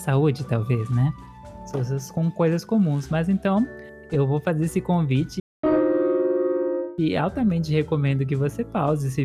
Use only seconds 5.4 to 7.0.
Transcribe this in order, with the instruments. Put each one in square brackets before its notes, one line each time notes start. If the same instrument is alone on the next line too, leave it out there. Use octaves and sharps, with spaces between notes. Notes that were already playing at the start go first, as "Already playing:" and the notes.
[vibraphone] D4 F4 C5 [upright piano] D#4 [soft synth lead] F#4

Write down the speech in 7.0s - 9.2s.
e altamente recomendo que você pause esse